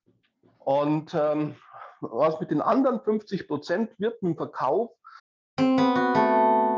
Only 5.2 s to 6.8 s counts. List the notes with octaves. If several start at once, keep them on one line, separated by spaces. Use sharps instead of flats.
C4
B3
F#4
A3